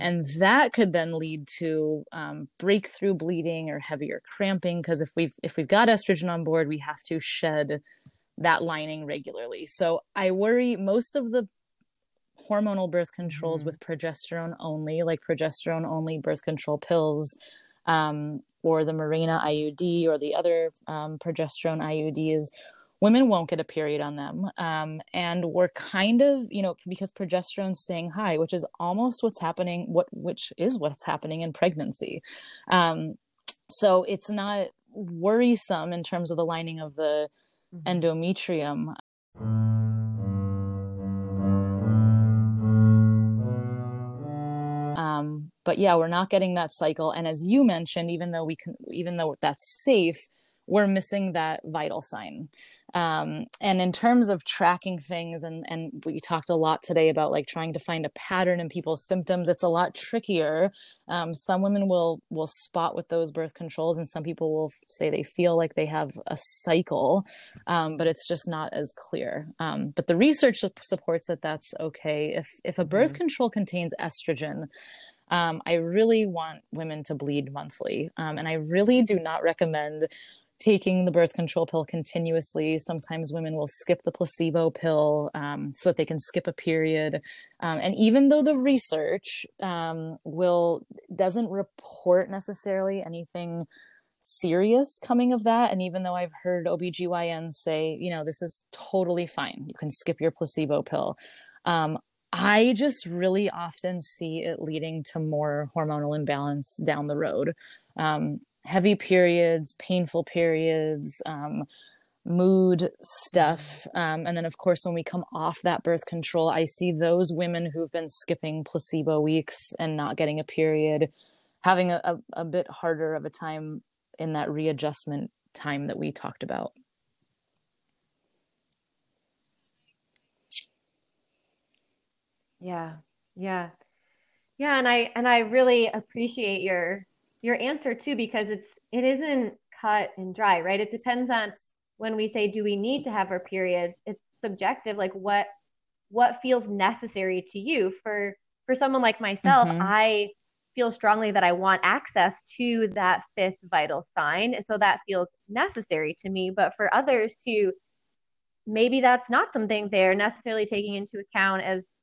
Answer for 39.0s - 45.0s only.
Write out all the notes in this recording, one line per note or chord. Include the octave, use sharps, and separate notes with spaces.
A2
G2
G2
G2
A2
A2
B2
D3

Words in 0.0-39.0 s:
and that could then lead to um, breakthrough bleeding or heavier cramping because if we've if we've got estrogen on board we have to shed that lining regularly so i worry most of the hormonal birth controls mm-hmm. with progesterone only like progesterone only birth control pills um, or the Mirena IUD or the other um, progesterone IUDs, women won't get a period on them. Um, and we're kind of, you know, because progesterone's staying high, which is almost what's happening, what which is what's happening in pregnancy. Um, so it's not worrisome in terms of the lining of the mm-hmm. endometrium.